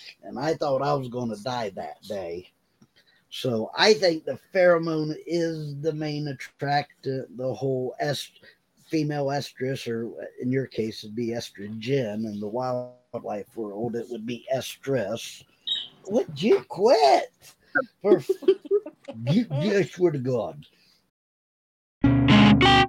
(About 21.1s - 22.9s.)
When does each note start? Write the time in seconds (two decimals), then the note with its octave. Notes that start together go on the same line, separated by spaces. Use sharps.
22.04 D2 B2 C#4
22.30 D3 G#3
22.62 F#4 G5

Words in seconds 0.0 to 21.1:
and I thought I was going to die that day. So I think the pheromone is the main attractant. The whole est- female estrus, or in your case, it'd be estrogen. and the wildlife world, it would be estrus. Would you quit? For you, you- I swear to God,